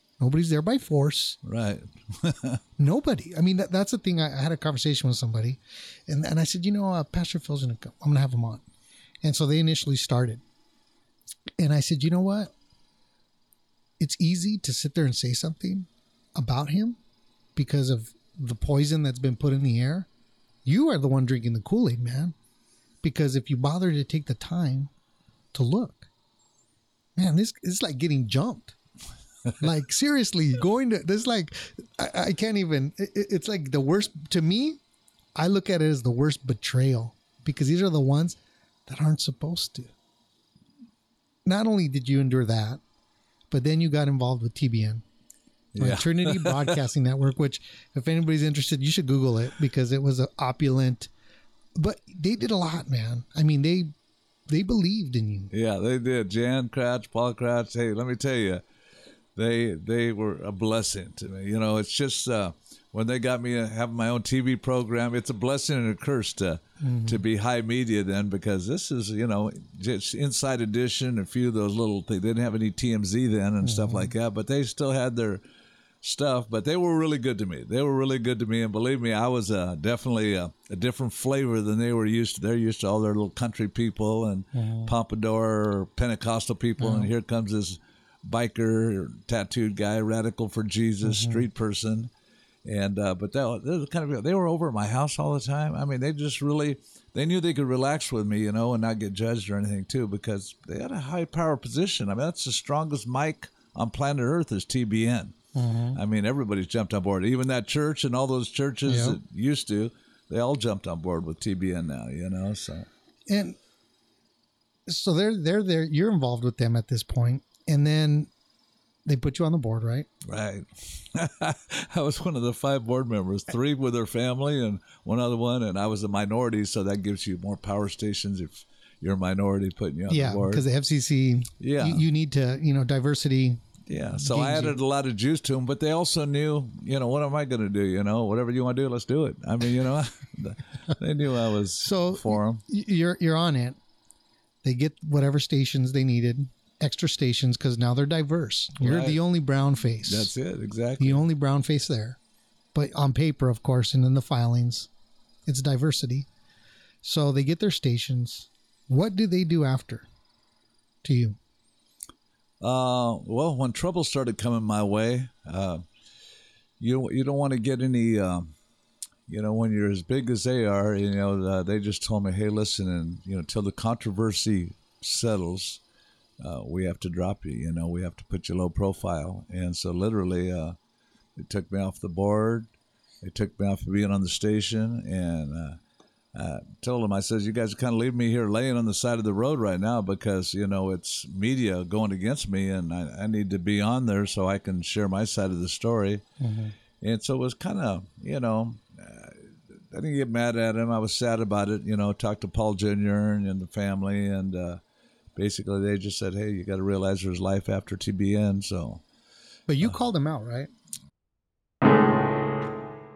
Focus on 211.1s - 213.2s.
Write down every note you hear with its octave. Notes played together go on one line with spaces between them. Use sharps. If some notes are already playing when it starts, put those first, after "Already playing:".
C#2 A2 D#3 G#3 A3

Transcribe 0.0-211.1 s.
Nobody's there by force. Right. Nobody. I mean, that, that's the thing. I, I had a conversation with somebody, and, and I said, you know, uh, Pastor Phil's gonna come. I'm gonna have him on. And so they initially started, and I said, you know what? It's easy to sit there and say something about him because of the poison that's been put in the air. You are the one drinking the Kool Aid, man. Because if you bother to take the time to look, man, this is like getting jumped. Like seriously, going to this like I, I can't even. It, it's like the worst to me. I look at it as the worst betrayal because these are the ones that aren't supposed to. Not only did you endure that, but then you got involved with TBN, Yeah. Trinity Broadcasting Network. Which, if anybody's interested, you should Google it because it was an opulent. But they did a lot, man. I mean, they they believed in you. Yeah, they did. Jan Crouch, Paul Crouch. Hey, let me tell you, they they were a blessing to me. You know, it's just uh, when they got me uh, having my own TV program, it's a blessing and a curse to to be high media then because this is you know just Inside Edition, a few of those little. things. They didn't have any TMZ then and stuff like that, but they still had their stuff, but they were really good to me. They were really good to me, and believe me, I was uh, definitely a, a different flavor than they were used to. They're used to all their little country people and pompadour or Pentecostal people, and here comes this biker, tattooed guy, radical for Jesus, street person, and uh, but that they were kind of they were over at my house all the time. I mean, they just really they knew they could relax with me, you know, and not get judged or anything too, because they had a high power position. I mean, that's the strongest mic on planet Earth is TBN. I mean, everybody's jumped on board. Even that church and all those churches Yeah. that used to, they all jumped on board with TBN now. You know, so and so they're they're there you're involved with them at this point and then they put you on the board right right. I was one of the five board members, three with their family and one other one, and I was a minority, so that gives you more power stations if you're a minority putting you on yeah the board. Yeah, because the fcc Yeah. you, you need to you know diversity Yeah, so I Gives you- added a lot of juice to them, but they also knew, you know, what am I going to do? You know, whatever you want to do, let's do it. I mean, you know, they knew I was So- for them. You're you're on it they get whatever stations they needed extra stations because now they're diverse. You're Right. the only brown face. That's it, exactly. the only brown face there. But on paper, of course, and in the filings, it's diversity. So they get their stations. What do they do after? To you, Uh, well, when trouble started coming my way, uh, you you don't want to get any. Um, you know, when you're as big as they are, you know, uh, they just told me, "Hey, listen, and you know, till the controversy settles, uh, we have to drop you. You know, we have to put you low profile." And so, literally, uh, they took me off the board. They took me off of being on the station, and uh, I told them, I says, you guys are kind of leaving me here laying on the side of the road right now because, you know, it's media going against me and I, I need to be on there so I can share my side of the story. And so it was kind of, you know, I didn't get mad at him. I was sad about it, you know, talked to Paul Jr. and the family. And uh, basically they just said, hey, you got to realize there's life after TBN. So, but you called them out, right?